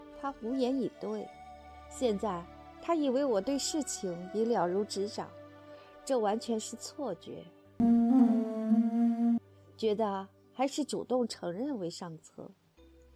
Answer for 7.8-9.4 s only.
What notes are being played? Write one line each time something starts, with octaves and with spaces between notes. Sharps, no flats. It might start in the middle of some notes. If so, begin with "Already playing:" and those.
Already playing: A#3
C4
A#3
A3
A#3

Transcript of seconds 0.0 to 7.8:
他无言以对。现在他以为我对事情已了如指掌，这完全是错觉，